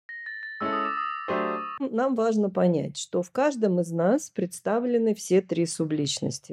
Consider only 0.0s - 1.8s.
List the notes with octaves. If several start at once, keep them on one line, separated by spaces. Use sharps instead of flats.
A#6
A6
A6
G#3 C#4 E4 A4 E6
D#6
D6
D#6
F#3 A3 D4 G4 C5 C#6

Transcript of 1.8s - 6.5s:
Нам важно понять, что в каждом из нас представлены все три субличности.